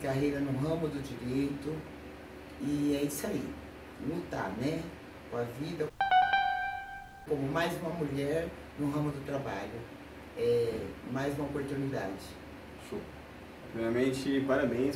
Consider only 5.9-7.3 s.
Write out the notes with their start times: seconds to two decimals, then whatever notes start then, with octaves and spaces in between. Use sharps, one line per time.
6.01 G5
6.11 F#5
6.22 G5
6.33 G5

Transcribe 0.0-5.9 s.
carreira no ramo do direito e é isso aí, lutar, né? Com a vida